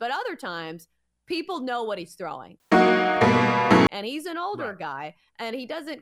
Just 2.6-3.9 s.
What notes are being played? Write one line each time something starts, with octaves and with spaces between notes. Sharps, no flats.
F#3 A#3 D#4 F#4
B2 G3 A#3
B2 F#3 A3 C#4 E4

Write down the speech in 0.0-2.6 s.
But other times, people know what he's throwing,